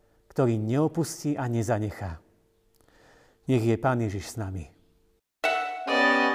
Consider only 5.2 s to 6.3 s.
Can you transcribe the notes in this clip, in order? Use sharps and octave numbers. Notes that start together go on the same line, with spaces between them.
E5 F#5
B3 C#4 G4 D5 D#5